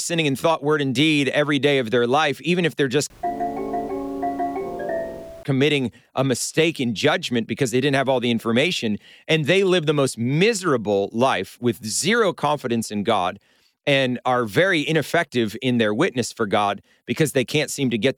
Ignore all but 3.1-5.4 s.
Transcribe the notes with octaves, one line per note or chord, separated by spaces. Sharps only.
D3 A3 C#4 F4 F5
F4 F5
G4 G5
F4 F5
D2 C#3 G3 C#4 G4 G5
F4 F5
F4 F5
D2 C#3 F3 A#3 G4 G5
D5
E4 E5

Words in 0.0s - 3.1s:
sinning in thought, word, and deed every day of their life, even if they're just